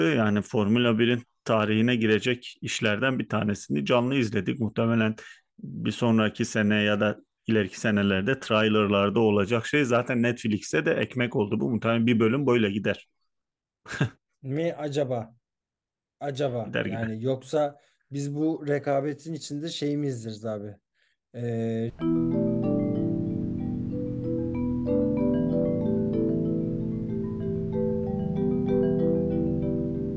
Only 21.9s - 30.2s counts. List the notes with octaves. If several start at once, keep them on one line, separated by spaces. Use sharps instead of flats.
E3 B3 E4
B2
A3 G4 D5
B2
G3 D4 A4 D5
A2
E3 G3 E4
G2
G3 B3
E2
B2 G3 B3
G3
D4 B4
B2
B3 E4 B4
E2
B2 B3
B2
A3 D4 B4 D5
D3
B3 G4 D5
E3
G3 E4 B4 D5
A2
A3 G4
D3
B3 E4 A4 D5
E3
A3 E4 B4
B2
A3 G4
A2
A3 G4
G2
E3 A3 G4
B2
A3 G4 B4
E2
D3 G3
E3
G3 B3 G4
B2
G3 B3 G4 B4
E3
G3 E4 B4
E2
D3 G3 B3 E4
D3
B3 E4 G4 D5
B2
A3 D4 G4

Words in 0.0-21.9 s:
Yani Formula 1'in tarihine girecek işlerden bir tanesini canlı izledik. Muhtemelen bir sonraki sene ya da ileriki senelerde trailerlarda olacak şey zaten Netflix'te de ekmek oldu. Bu muhtemelen bir bölüm böyle gider. Mi acaba? Acaba gider. yani yoksa biz bu rekabetin içinde şey mi izleriz abi? Ee,